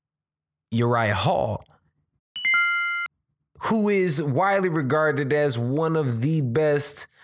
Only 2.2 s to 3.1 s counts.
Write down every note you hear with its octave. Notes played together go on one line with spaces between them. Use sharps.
F#7
C7
F6